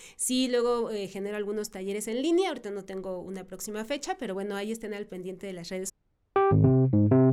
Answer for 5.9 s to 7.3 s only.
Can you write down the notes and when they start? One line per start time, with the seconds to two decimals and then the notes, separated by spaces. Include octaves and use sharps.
6.36 G4
6.51 G#1
6.64 C3
6.93 G#2
7.11 C3